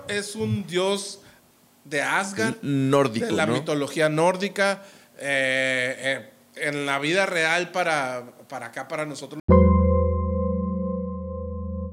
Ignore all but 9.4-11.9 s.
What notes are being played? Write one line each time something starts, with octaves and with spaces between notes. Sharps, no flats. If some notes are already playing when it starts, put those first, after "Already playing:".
E2 F#3 G#3 B4 C5 C6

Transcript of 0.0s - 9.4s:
es un dios de Asgard. Nórdico, de la ¿no? mitología nórdica. eh, eh, en la vida real para, para acá, para nosotros